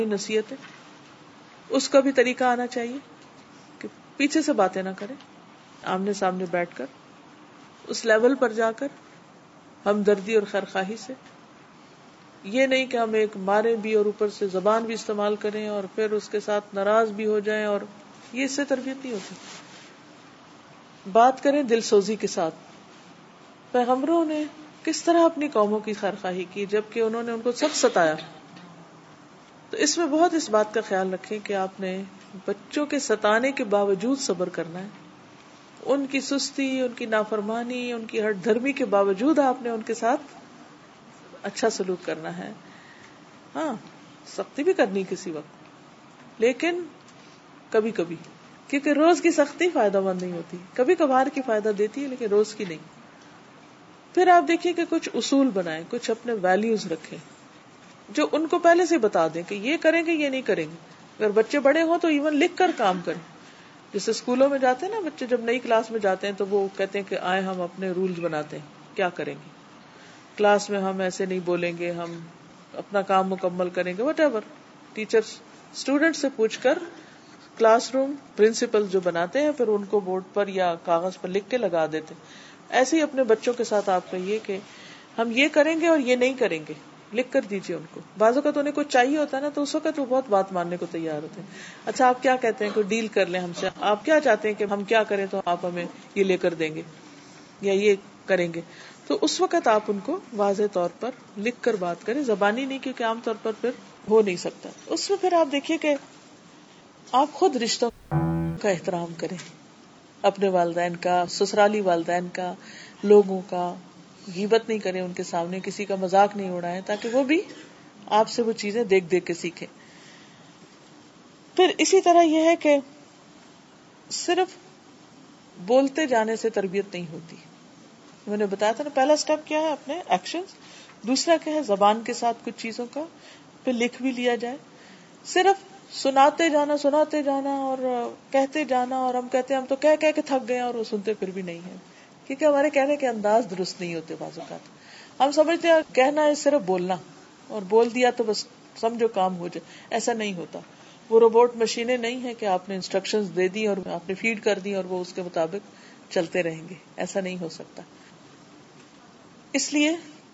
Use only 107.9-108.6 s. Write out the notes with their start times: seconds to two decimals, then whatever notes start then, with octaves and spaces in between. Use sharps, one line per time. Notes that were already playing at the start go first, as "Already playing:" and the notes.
108.12 E2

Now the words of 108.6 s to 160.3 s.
کا احترام کریں۔ اپنے والدین کا، سسرالی والدین کا، لوگوں کا۔ غیبت نہیں کریں ان کے سامنے، کسی کا مذاق نہیں اڑائیں تاکہ وہ بھی آپ سے وہ چیزیں دیکھ دیکھ کے سیکھے پھر اسی طرح یہ ہے کہ صرف بولتے جانے سے تربیت نہیں ہوتی۔ میں نے بتایا تھا نا، پہلا اسٹیپ کیا ہے اپنے ایکشن دوسرا کیا ہے زبان کے ساتھ کچھ چیزوں کا، پھر لکھ بھی لیا جائے۔ صرف سناتے جانا سناتے جانا اور کہتے جانا اور ہم کہتے ہیں، ہم تو کہہ کہہ کے تھک گئے اور وہ سنتے پھر بھی نہیں ہے کیونکہ ہمارے کہنے کے انداز درست نہیں ہوتے بعض اوقات۔ ہم سمجھتے ہیں کہنا ہے صرف بولنا۔ اور بول دیا تو بس سمجھو کام ہو جائے۔ ایسا نہیں ہوتا۔ وہ روبوٹ مشینیں نہیں ہے کہ آپ نے انسٹرکشن دے دی اور آپ نے فیڈ کر دی اور وہ اس کے مطابق چلتے رہیں گے۔ ایسا نہیں ہو سکتا۔ اس لیے